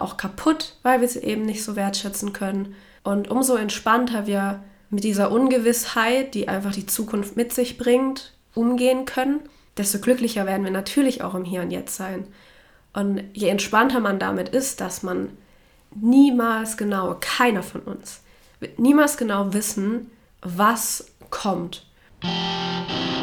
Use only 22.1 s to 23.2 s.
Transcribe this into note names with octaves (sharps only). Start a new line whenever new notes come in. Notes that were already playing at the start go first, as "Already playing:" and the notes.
F3 G4
C4 D#4 E4 F#4 G4